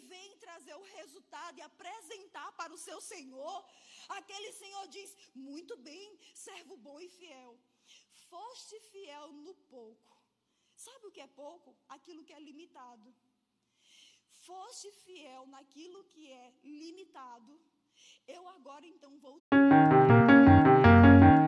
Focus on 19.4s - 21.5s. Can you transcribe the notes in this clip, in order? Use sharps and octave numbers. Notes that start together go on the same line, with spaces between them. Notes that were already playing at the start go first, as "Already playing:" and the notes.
C#4
D#3
C3
A#2 A#3
C#4
F#2 D#3
C3
F#2 A#3
C#4
D#3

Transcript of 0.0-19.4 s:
vem trazer o resultado e apresentar para o seu senhor, aquele senhor diz: Muito bem, servo bom e fiel. Foste fiel no pouco. Sabe o que é pouco? Aquilo que é limitado. Foste fiel naquilo que é limitado eu agora então vou